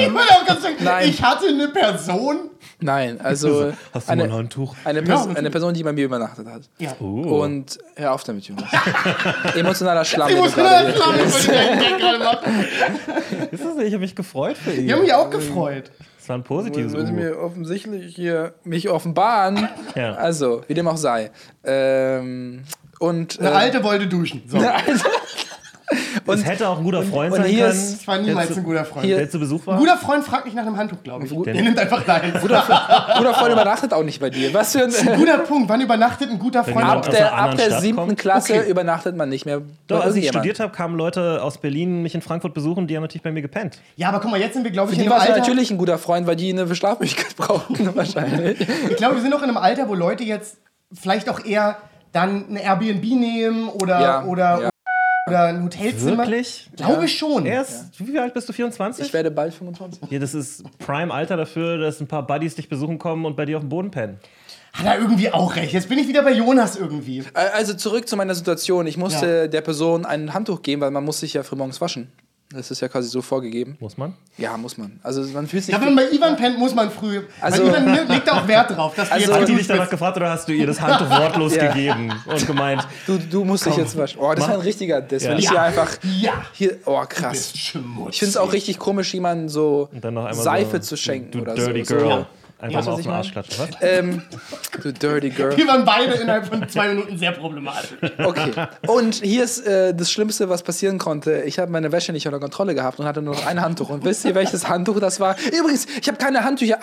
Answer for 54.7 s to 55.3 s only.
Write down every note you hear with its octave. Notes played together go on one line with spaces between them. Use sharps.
F#5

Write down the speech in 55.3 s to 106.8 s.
oder ein Hotelzimmer. Wirklich? Glaube ich schon. Erst, wie alt bist du? 24? Ich werde bald 25. Hier, das ist Prime-Alter dafür, dass ein paar Buddies dich besuchen kommen und bei dir auf dem Boden pennen. hat er irgendwie auch recht. Jetzt bin ich wieder bei Jonas irgendwie. Äh, Also zurück zu meiner Situation. Ich musste Ja. der Person ein Handtuch geben, weil man muss sich ja frühmorgens waschen. Das ist ja quasi so vorgegeben. Muss man? Ja, muss man. Also man fühlt sich. Ja, wenn man bei Ivan pennt, muss man früh. Also- weil Ivan legt auch Wert drauf, dass Also- Hat die dich danach gefragt oder hast du ihr das Handtuch wortlos Ja. gegeben und gemeint, du, du musst dich jetzt waschen. Oh, das war ein richtiger Diss. Wenn ich Ja. hier einfach. Ja. Hier, oh, krass. Ich finde es auch richtig komisch, jemandem so und dann noch einmal Seife so, zu schenken du oder dirty so. girl. so. Einfach du, mal auf den Arsch klatschen. Was? Ähm, du dirty girl. Wir waren beide innerhalb von zwei Minuten sehr problematisch. Okay. Und hier ist äh, das Schlimmste, was passieren konnte. Ich habe meine Wäsche nicht unter Kontrolle gehabt und hatte nur noch ein Handtuch. Und wisst ihr, welches Handtuch das war? Übrigens, ich habe keine Handtücher.